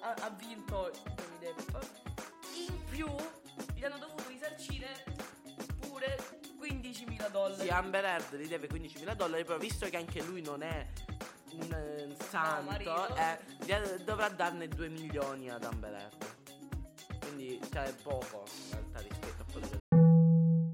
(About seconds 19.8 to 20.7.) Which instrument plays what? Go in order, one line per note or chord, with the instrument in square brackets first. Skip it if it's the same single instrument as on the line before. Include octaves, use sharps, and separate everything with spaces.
[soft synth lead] E3